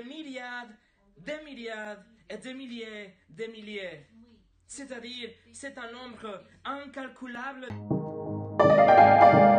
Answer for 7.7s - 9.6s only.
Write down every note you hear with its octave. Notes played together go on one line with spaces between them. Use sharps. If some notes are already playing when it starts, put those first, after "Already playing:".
Already playing: G#2
D#3 G#3
G#2
D#3 G#3 D5
D#5
F5
G5
G#2 F5 G#5
D5 F5
D#3 G#3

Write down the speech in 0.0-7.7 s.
milliards des milliards et des milliers, des milliers. C'est-à-dire, c'est un nombre incalculable